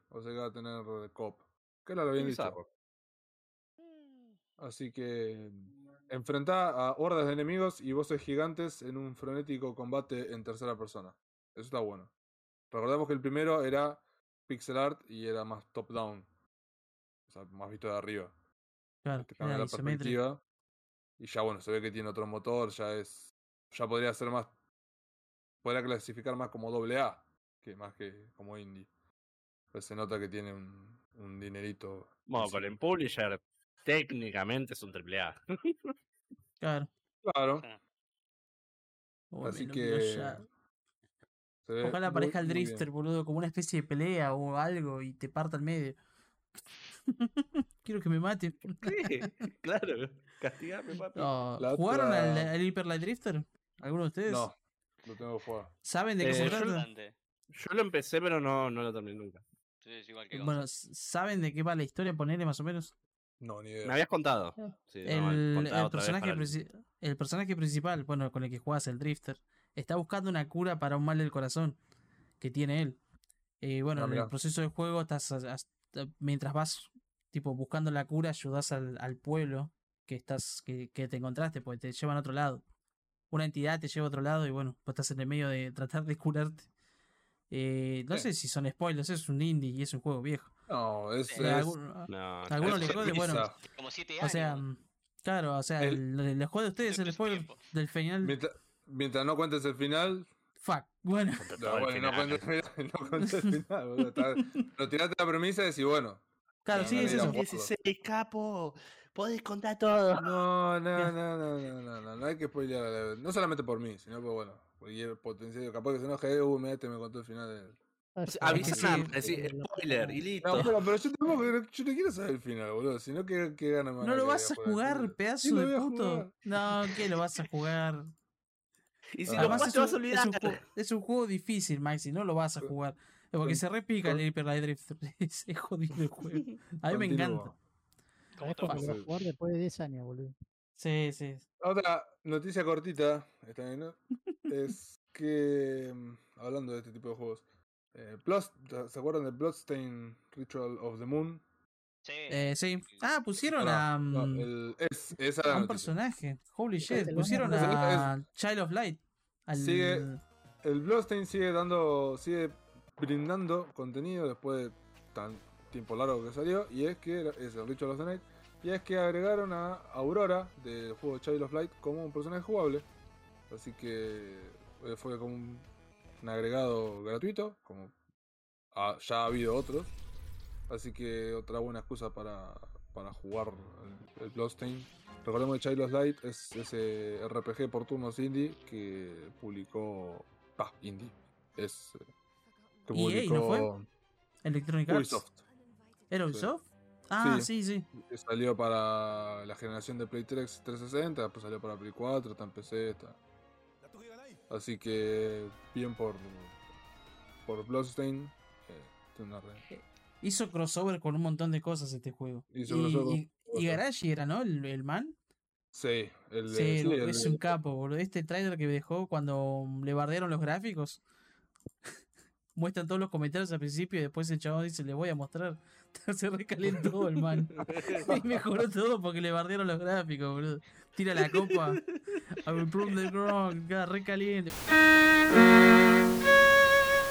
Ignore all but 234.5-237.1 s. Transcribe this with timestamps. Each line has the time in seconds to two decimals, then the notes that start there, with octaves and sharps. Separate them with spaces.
234.69 D#4
235.30 F#3 A#3
236.23 C#5